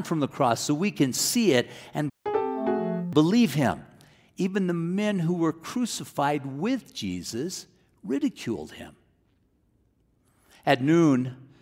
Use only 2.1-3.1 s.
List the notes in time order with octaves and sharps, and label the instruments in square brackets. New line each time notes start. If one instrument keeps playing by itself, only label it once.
[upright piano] G#4
[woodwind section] C4 [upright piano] G4 A4
[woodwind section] A3
[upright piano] F#4 G#4
[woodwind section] F3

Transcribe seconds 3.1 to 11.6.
believe him. Even the men who were crucified with Jesus ridiculed him. At noon,